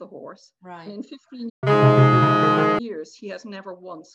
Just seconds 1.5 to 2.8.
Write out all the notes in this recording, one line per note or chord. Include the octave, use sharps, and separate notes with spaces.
C3
G#2 C#3 F3 G#3
C3
C3
B2
C#3
C3
D#3
D#3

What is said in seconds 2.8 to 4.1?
years, he has never once